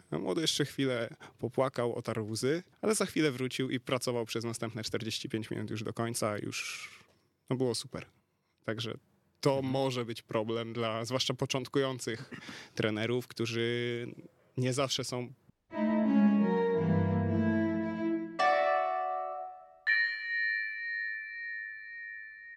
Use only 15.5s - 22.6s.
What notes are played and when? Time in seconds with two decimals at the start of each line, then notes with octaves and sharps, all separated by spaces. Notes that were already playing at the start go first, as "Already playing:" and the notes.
15.72 A3 D#4 E4
16.03 G#3 C#4
16.39 F#3 A#4
16.77 G2 E3 A#3 E4
17.22 F3 A3 E4
17.82 E4
18.39 F#4 D5 E5
19.87 A6 A#6 D7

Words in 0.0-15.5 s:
No, młody jeszcze chwilę popłakał, otarł łzy, ale za chwilę wrócił i pracował przez następne 45 minut już do końca. Już no było super. Także to może być problem dla zwłaszcza początkujących trenerów, którzy nie zawsze są,